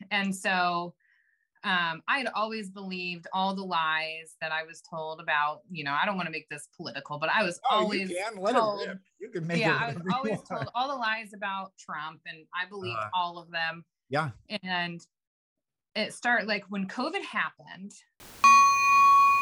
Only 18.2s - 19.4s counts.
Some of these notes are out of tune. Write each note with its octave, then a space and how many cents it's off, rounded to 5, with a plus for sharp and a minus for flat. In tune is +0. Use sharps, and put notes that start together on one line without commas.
C#6 +10